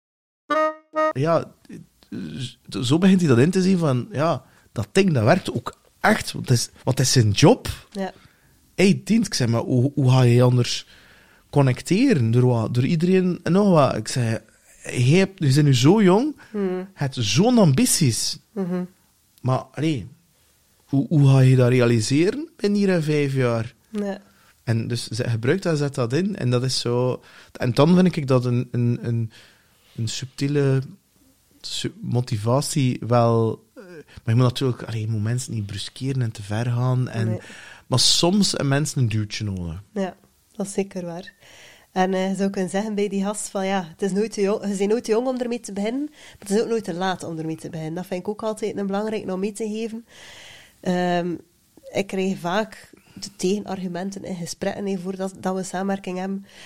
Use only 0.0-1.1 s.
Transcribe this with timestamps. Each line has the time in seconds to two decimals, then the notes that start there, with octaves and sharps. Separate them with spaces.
0.50 D4
0.54 D#4
0.96 D#4